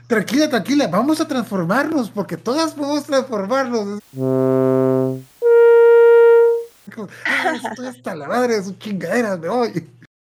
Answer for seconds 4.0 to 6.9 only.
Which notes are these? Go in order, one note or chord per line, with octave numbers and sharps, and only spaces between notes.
C3
A#4